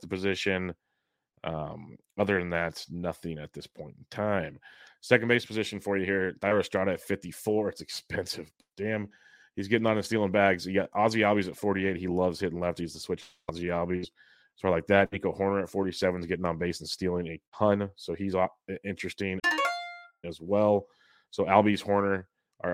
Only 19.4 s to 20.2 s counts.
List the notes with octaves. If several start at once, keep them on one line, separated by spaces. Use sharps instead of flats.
F4
D#4
C#5
F5